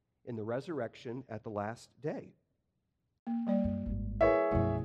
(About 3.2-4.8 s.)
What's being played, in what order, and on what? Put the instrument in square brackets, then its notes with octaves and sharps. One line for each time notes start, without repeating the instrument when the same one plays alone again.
[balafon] A#3
G3 A#3 D5
[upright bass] F#2
G#1 F#2
[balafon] E4 A#4 B4 [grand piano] G#4 C#5 E5
[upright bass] B1 F#2 [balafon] F3 A3 E4